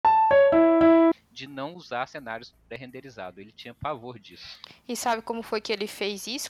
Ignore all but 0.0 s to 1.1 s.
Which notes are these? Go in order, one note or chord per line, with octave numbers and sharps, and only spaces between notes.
A5
C#5
E4
E4